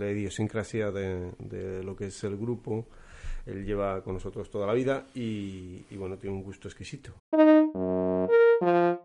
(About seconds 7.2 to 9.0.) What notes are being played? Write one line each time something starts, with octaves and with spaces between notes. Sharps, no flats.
D#4
F#2
A#4
F3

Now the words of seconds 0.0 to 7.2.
la idiosincrasia de, de, lo que es el grupo. Él lleva con nosotros toda la vida y, bueno, tiene un gusto exquisito.